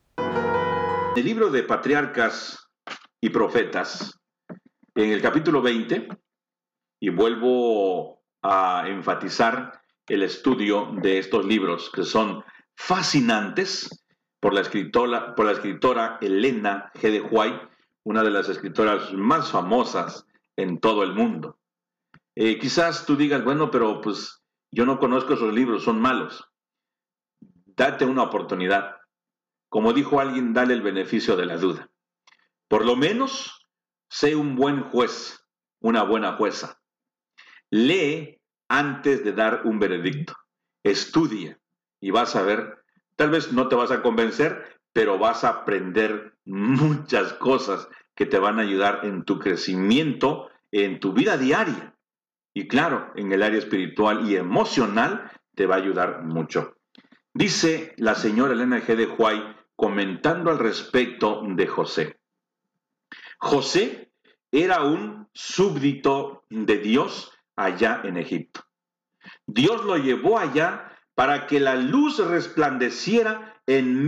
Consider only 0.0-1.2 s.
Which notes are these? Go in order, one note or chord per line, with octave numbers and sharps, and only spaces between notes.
F#2 E3 A#3 B4
A#4
A#4
B4
G#5
B5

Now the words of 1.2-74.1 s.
el libro de Patriarcas y Profetas, en el capítulo 20, y vuelvo a enfatizar el estudio de estos libros que son fascinantes por la escritora, por la escritora Elena G. de White, una de las escritoras más famosas en todo el mundo. Eh, quizás tú digas, bueno, pero pues yo no conozco esos libros, son malos. Date una oportunidad. Como dijo alguien, dale el beneficio de la duda. Por lo menos, sé un buen juez, una buena jueza. Lee antes de dar un veredicto. Estudia y vas a ver, tal vez no te vas a convencer, pero vas a aprender muchas cosas que te van a ayudar en tu crecimiento, en tu vida diaria. Y claro, en el área espiritual y emocional te va a ayudar mucho. Dice la señora Elena G. de Huay comentando al respecto de José. José era un súbdito de Dios allá en Egipto. Dios lo llevó allá para que la luz resplandeciera en